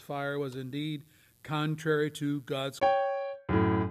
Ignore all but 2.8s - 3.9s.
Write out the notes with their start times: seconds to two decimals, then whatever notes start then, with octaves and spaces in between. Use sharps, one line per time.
2.81 C#5 G5
3.49 F#2 A2